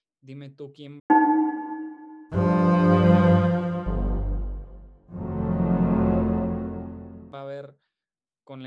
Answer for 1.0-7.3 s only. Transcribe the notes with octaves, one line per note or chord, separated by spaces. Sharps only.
D#4
G2 F3
G1
F1 F2 D#3 F#3 A3